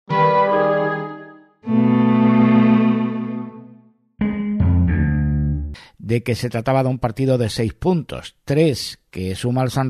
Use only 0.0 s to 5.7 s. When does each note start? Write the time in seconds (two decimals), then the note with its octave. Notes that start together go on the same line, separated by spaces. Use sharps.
0.10 D#3 G3 B4
0.50 D#4 G#4
1.65 B2 A3
4.21 G#3
4.60 F2
4.87 D2